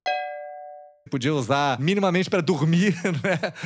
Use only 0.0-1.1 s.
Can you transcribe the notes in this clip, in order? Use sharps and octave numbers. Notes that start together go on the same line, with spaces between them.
D5 F#5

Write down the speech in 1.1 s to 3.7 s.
podia usar minimamente para dormir, né?